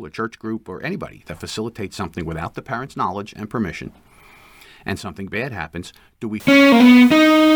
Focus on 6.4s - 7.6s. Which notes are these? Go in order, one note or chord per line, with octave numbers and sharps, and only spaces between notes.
C#4
A#3
B3
D#4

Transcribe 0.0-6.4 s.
a church group, or anybody that facilitates something without the parent's knowledge and permission and something bad happens, do we